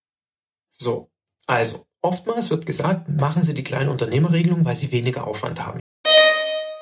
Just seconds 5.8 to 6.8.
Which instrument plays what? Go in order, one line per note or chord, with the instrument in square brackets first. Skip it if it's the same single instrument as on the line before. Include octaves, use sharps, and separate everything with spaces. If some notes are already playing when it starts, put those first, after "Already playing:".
[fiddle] D#5